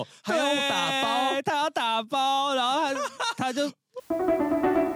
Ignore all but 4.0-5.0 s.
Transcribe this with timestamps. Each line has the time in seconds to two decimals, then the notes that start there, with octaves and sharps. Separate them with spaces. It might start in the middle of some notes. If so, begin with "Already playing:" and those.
4.10 E4
4.19 F#4
4.28 E4
4.40 D4
4.51 E4
4.63 D4 F#4
4.76 E4